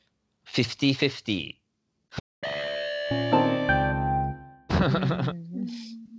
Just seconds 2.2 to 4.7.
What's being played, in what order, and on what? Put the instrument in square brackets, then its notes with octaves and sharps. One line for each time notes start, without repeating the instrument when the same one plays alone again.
[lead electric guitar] D5 E5
[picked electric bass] A#2 C#4
[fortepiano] D#3 C4 A5
[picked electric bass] C#2 [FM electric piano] G5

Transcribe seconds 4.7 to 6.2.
うん